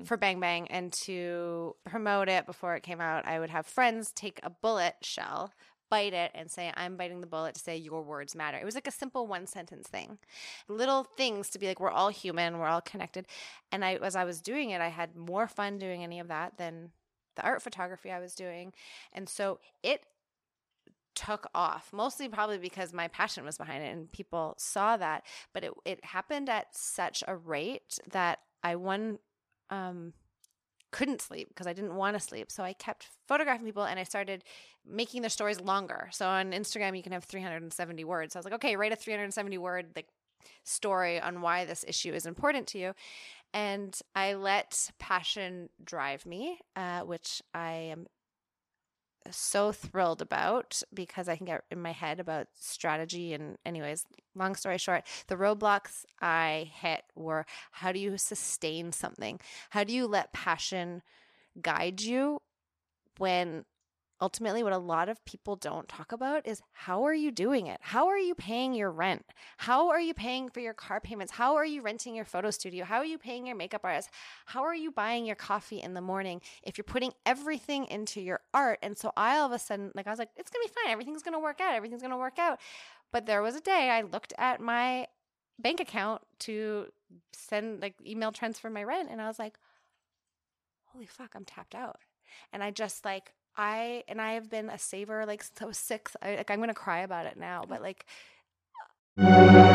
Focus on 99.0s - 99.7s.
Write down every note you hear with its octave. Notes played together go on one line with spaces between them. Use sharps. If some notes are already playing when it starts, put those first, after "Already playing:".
G2 F#3 F#5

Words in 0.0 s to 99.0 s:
for Bang Bang and to promote it before it came out, I would have friends take a bullet shell, bite it, and say, I'm biting the bullet to say your words matter. It was like a simple one sentence thing. Little things to be like, we're all human, we're all connected. And I as I was doing it, I had more fun doing any of that than the art photography I was doing. And so it took off mostly probably because my passion was behind it and people saw that but it, it happened at such a rate that i one um couldn't sleep because i didn't want to sleep so i kept photographing people and i started making their stories longer so on instagram you can have 370 words so i was like okay write a 370 word like story on why this issue is important to you and i let passion drive me uh, which i am so thrilled about because I can get in my head about strategy. And, anyways, long story short, the roadblocks I hit were how do you sustain something? How do you let passion guide you when ultimately what a lot of people don't talk about is how are you doing it? How are you paying your rent? How are you paying for your car payments? How are you renting your photo studio? How are you paying your makeup artist? How are you buying your coffee in the morning if you're putting everything into your art? And so I all of a sudden, like, I was like, it's going to be fine. Everything's going to work out. Everything's going to work out. But there was a day I looked at my bank account to send, like, email transfer my rent. And I was like, holy fuck, I'm tapped out. And I just like, I, and I have been a saver like since I was six. I, like, I'm to cry about it now, but like,